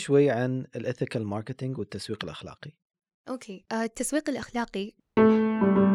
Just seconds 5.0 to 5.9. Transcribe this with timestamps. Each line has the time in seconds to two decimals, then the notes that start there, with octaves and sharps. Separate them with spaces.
5.17 A3
5.61 G3
5.76 G3